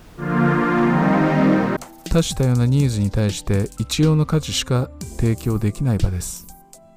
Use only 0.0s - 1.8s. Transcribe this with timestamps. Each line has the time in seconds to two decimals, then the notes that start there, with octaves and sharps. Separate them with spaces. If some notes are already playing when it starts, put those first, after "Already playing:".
0.16 D3 F3 A#3 F4
0.81 D#3 G3 C4 D#4
1.46 A#2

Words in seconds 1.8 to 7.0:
多種多様なニーズに対して一様の価値しか提供できない場です。